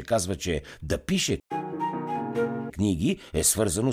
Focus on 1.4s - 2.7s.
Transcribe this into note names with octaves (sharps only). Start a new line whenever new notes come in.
D#3 F#3 G#5
D#3 F#3
A#5
B2 D#3
G#5
A#2 C#3
A#2 C#3 A#4